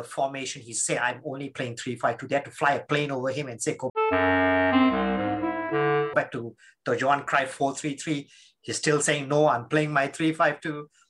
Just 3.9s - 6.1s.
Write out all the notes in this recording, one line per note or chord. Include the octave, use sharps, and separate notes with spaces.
A4
F#2
C4
C2
G#2
E4
D3